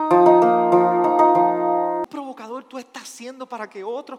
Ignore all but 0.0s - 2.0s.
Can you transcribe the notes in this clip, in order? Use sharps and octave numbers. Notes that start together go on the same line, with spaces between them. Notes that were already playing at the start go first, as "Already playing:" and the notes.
Already playing: D#4 D#5
F3
D#4 D#5
A#3
F3
D#4
D#4 D#5
F3